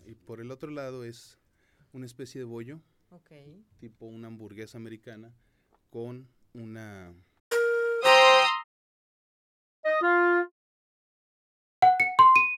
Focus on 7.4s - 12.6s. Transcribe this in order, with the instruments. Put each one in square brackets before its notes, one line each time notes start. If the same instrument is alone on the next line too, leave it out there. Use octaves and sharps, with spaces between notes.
[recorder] A#4
[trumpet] C5 [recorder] G5 [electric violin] A#5 E6 [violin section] C6 D#6
[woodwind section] D#5
F4
[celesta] F#5
C#7
C6
D#7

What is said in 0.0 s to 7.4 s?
Y por el otro lado es una especie de bollo, okay. tipo una hamburguesa americana, con una